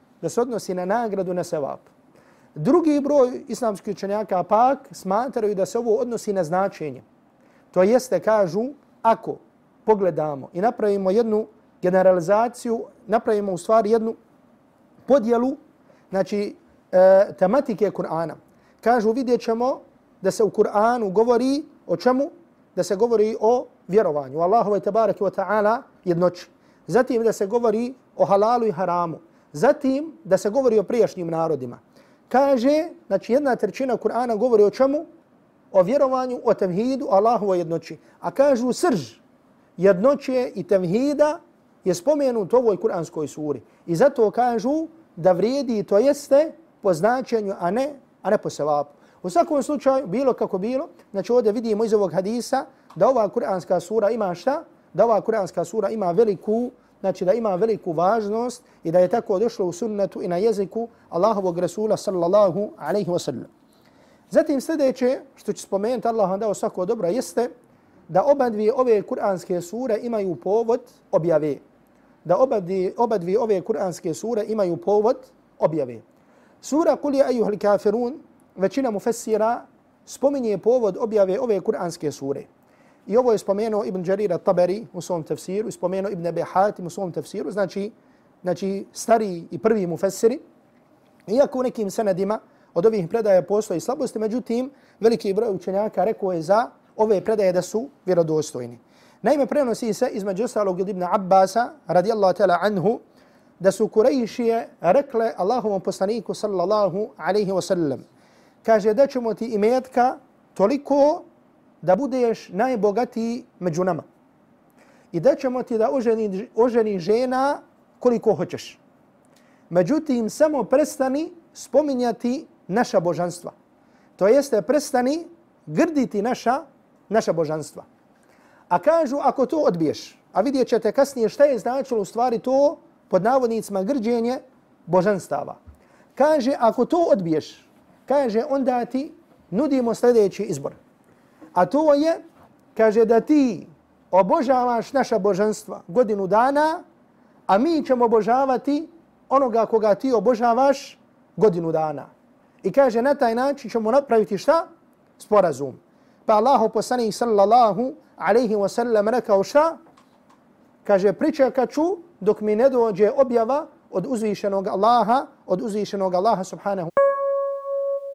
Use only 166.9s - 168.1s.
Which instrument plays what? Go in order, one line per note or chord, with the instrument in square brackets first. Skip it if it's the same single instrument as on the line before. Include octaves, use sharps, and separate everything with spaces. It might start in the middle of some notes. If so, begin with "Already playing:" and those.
[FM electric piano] C#5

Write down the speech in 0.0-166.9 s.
Da se odnosi na nagradu na sevap. Drugi broj islamskih učenjaka pak smatraju da se ovo odnosi na značenje. To jeste, kažu, ako pogledamo i napravimo jednu generalizaciju, napravimo u stvari jednu podjelu, znači, e, tematike Kur'ana. Kažu, vidjet ćemo da se u Kur'anu govori o čemu? Da se govori o vjerovanju, Allahove tabaraki wa ta'ala jednoći. Zatim da se govori o halalu i haramu. Zatim da se govori o prijašnjim narodima. Kaže, znači jedna trećina Kur'ana govori o čemu? O vjerovanju, o tevhidu, Allahove jednoći. A kažu srž jednoće i tevhida je spomenut u ovoj kur'anskoj suri. I zato kažu da vrijedi to jeste po značenju, a ne, a ne po sevapu. U svakom slučaju, bilo kako bilo, znači ovdje vidimo iz ovog hadisa da ova kuranska sura ima šta? Da ova kuranska sura ima veliku, znači da ima veliku važnost i da je tako došlo u sunnetu i na jeziku Allahovog Rasula sallallahu alaihi wa sallam. Zatim sljedeće što će spomenuti Allah vam dao svako dobro jeste da oba dvije ove kuranske sure imaju povod objave. Da oba obadvi oba ove kuranske sure imaju povod objave. Sura Kul je ajuhal kafirun većina mufessira spominje povod objave ove kuranske sure. I ovo je spomenuo Ibn Jarir Taberi u svom tafsiru, i spomenuo Ibn Abi Hatim u svom tafsiru, znači, znači stari i prvi mufessiri. Iako u nekim senadima od ovih predaja postoji slabosti, međutim, veliki broj učenjaka rekao je za ove predaje da su vjerodostojni. Naime, prenosi se između ostalog Ibn Abbasa, radijallahu ta'ala anhu, da su Kurejšije rekle Allahovom poslaniku sallallahu alaihi wa sallam, kaže da ćemo ti imetka toliko da budeš najbogatiji među nama. I da ćemo ti da oženi, oženi žena koliko hoćeš. Međutim, samo prestani spominjati naša božanstva. To jeste, prestani grditi naša, naša božanstva. A kažu, ako to odbiješ, a vidjet ćete kasnije šta je značilo u stvari to pod navodnicima grđenje božanstava. Kaže, ako to odbiješ, kaže, onda ti nudimo sljedeći izbor. A to je, kaže da ti obožavaš naša božanstva godinu dana, a mi ćemo obožavati onoga koga ti obožavaš godinu dana. I kaže na taj način ćemo napraviti šta? Sporazum. Pa Allah poslanih sallallahu alaihi wa sallam rekao šta? Kaže pričekat ću dok mi ne dođe objava od uzvišenog Allaha, od uzvišenog Allaha subhanahu